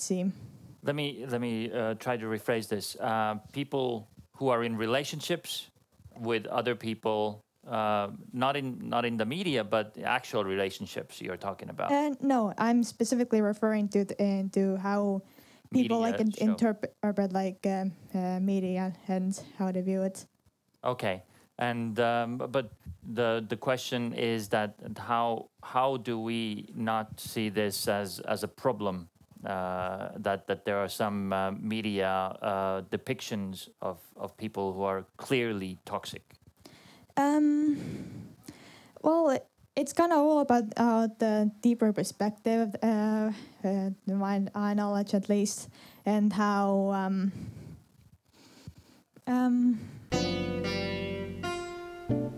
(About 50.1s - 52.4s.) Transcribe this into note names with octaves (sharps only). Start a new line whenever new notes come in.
F#1 F3 B3 D4
G3
F4
B2 A3 D4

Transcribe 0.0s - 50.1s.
seem. Let me let me uh, try to rephrase this. Uh, people who are in relationships with other people, uh, not in not in the media, but actual relationships you're talking about. And no, I'm specifically referring to the, uh, to how people like in, interpret like um, uh, media and how they view it. Okay, and um, but the the question is that how how do we not see this as as a problem? Uh, that that there are some uh, media uh, depictions of of people who are clearly toxic. Um, well, it- it's kind of all about uh, the deeper perspective, uh, uh, my uh, knowledge at least, and how. Um, um,